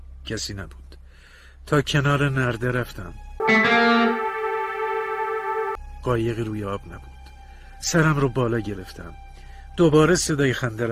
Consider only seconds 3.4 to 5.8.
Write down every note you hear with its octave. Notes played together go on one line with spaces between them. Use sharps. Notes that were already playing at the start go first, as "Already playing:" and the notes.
Already playing: G4 A4
A3
A#3
G4 A4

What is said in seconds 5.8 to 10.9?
قایقی روی آب نبود. سرم رو بالا گرفتم. دوباره صدای خندر